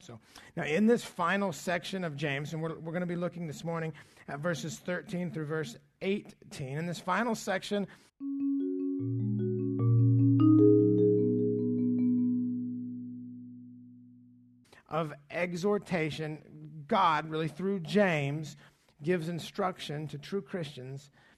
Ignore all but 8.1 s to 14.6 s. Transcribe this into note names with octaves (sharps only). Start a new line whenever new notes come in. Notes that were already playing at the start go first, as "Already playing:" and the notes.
C#4
C#4
F#4
C#4
A#2
G#3
F#4
C#4
A#2
C#4
C#4
D#4
G#4
F#3
G#4
B3
G#4
B3
B3
B3
B3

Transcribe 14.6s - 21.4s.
of exhortation, God, really through James, gives instruction to true Christians